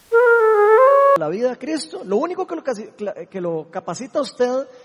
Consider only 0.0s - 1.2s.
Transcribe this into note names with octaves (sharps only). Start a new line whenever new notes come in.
A#4
B4
A#4
A4
G#4
A4
C5
C#5